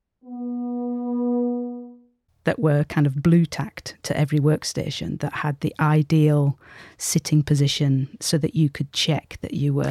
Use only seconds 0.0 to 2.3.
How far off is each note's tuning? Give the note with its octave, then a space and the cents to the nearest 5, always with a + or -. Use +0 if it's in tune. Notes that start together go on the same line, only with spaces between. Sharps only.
B3 -25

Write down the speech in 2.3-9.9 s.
that were kind of blue tacked to every workstation that had the ideal sitting position so that you could check that you were.